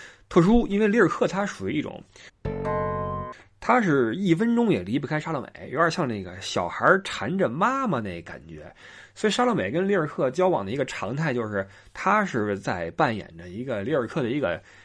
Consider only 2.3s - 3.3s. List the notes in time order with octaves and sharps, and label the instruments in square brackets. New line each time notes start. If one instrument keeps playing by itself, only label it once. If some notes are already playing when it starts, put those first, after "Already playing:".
[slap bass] F#1 [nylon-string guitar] A4
[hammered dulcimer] B2 [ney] C6